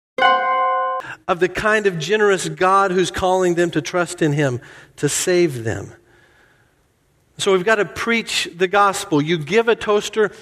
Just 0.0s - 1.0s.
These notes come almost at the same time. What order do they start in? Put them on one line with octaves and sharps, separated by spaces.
C5 F#5 C6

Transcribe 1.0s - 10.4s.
of the kind of generous God who's calling them to trust in Him to save them. So we've got to preach the gospel. You give a toaster